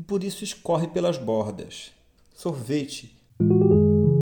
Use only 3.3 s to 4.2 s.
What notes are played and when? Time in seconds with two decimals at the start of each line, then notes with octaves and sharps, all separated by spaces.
3.40 A2 E3 G#3 F4
3.50 F#4
3.62 G4
3.71 F#2 D#3 G#3 G#4
4.03 C#3 E3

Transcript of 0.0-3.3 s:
por isso escorre pelas bordas. Sorvete